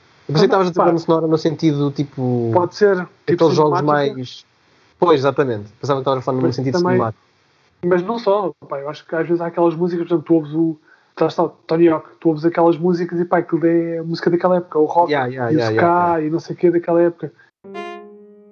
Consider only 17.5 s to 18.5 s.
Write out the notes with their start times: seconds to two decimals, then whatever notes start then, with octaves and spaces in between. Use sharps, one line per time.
17.64 G3
17.74 G#3 F4